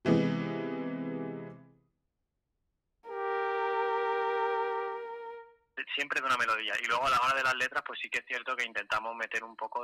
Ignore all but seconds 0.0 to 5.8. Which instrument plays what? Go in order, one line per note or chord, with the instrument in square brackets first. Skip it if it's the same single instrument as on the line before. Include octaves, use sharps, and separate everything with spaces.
[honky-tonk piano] C3 E3 G#3 B3
[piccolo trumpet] G4 [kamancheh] A#4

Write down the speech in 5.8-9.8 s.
siempre de una melodía. Y luego a la hora de las letras, pues sí que es cierto que intentamos meter un poco